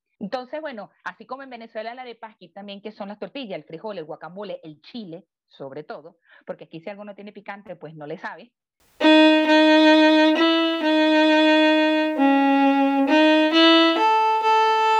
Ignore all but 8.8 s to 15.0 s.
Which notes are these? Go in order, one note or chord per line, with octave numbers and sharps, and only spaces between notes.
D#4
D#4
E4
D#4
C#4
D#4
E4
A4
A4